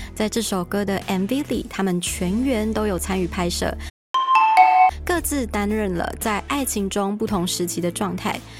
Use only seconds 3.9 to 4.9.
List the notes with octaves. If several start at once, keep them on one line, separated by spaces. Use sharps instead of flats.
C6
A5
F#5